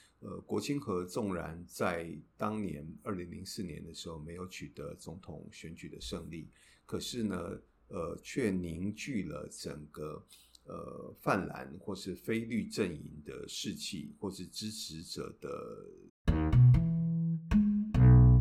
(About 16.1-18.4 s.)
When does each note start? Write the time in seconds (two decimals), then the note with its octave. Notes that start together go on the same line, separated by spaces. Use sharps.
16.28 D#2
16.52 B2
16.74 E3
17.51 G#3
17.94 B1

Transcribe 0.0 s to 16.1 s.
呃国亲合纵然在当年二零零四年的时候没有取得总统选举的胜利，可是呢呃却凝聚了整个。呃，泛蓝或是非绿阵营的士气，或是支持者的